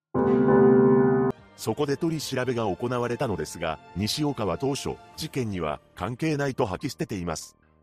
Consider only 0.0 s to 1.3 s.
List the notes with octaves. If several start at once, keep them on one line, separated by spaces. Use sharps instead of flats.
D2 C3 G3 B3
D2 C3 G3 B3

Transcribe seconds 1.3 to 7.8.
そこで取り調べが行われたのですが、西岡は当初、事件には関係ないと吐き捨てています。